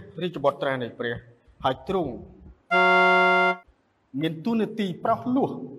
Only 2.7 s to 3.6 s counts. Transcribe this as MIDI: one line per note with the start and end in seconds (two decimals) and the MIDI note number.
2.71 3.50 54
2.71 3.50 77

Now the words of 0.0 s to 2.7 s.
រាជបុត្រានៃព្រះហើយទ្រង់